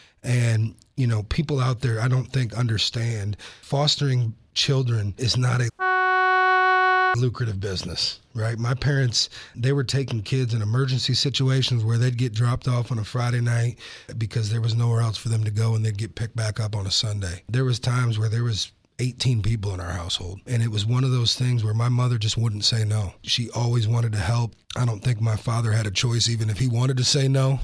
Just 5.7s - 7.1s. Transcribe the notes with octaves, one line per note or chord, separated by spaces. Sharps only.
F#4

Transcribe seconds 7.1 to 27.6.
lucrative business, right? My parents, they were taking kids in emergency situations where they'd get dropped off on a Friday night because there was nowhere else for them to go and they'd get picked back up on a Sunday. There was times where there was 18 people in our household. And it was one of those things where my mother just wouldn't say no. She always wanted to help. I don't think my father had a choice, even if he wanted to say no.